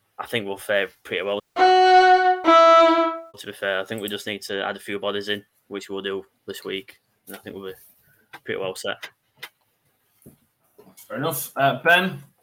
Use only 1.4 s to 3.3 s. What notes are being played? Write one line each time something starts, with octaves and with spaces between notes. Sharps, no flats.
F#4
E4